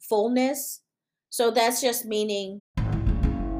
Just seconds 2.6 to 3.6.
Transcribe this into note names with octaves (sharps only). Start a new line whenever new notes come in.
G#1
C2
D2 C#3
F#1 C#3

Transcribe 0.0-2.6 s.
fullness. So that's just meaning